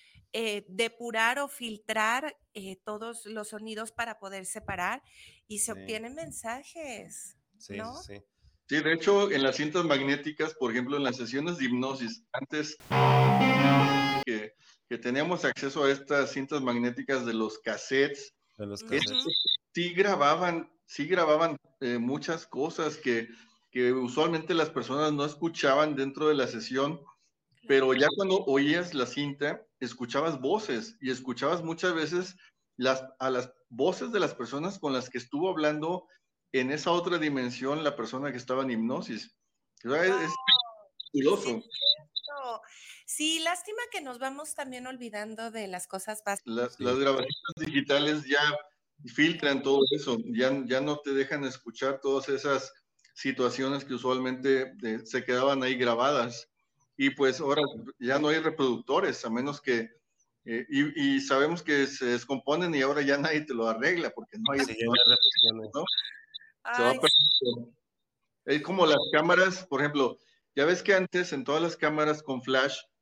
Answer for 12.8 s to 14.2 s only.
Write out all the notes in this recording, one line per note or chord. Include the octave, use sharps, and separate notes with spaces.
C2
C4
C#3
G#4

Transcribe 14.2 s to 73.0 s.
que, que teníamos acceso a estas cintas magnéticas de los cassettes, De los cassettes. sí grababan, sí grababan eh, muchas cosas que, que usualmente las personas no escuchaban dentro de la sesión, pero ya cuando oías la cinta, escuchabas voces y escuchabas muchas veces las, a las voces de las personas con las que estuvo hablando en esa otra dimensión la persona que estaba en hipnosis. Sea, es, curioso. Sí, lástima que nos vamos también olvidando de las cosas básicas. Las, las grabaciones digitales ya filtran todo eso, ya, ya no te dejan escuchar todas esas situaciones que usualmente eh, se quedaban ahí grabadas. Y pues ahora ya no hay reproductores, a menos que, eh, y, y sabemos que se descomponen y ahora ya nadie te lo arregla porque no hay... Sí, no. Se va. Es como las cámaras, por ejemplo, ya ves que antes en todas las cámaras con flash